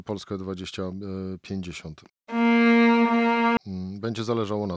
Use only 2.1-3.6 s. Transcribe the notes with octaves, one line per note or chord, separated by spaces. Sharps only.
A#3
A#3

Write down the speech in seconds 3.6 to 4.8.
mm, będzie zależało na